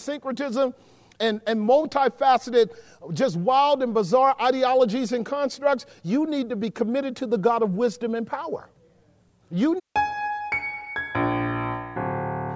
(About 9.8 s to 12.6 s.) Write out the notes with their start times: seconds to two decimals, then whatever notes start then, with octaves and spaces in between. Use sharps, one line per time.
9.96 G#5
10.52 C#7
10.96 G#6
11.15 A#1
11.96 D1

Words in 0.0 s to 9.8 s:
syncretism and, and multifaceted, just wild and bizarre ideologies and constructs, you need to be committed to the God of wisdom and power. You